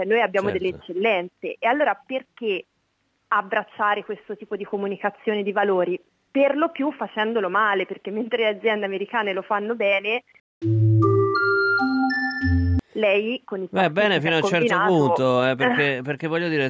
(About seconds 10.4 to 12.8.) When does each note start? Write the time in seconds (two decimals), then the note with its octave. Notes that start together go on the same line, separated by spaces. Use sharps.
10.64 A2
11.03 G4
11.35 F6
11.80 C4
12.10 A6
12.44 F2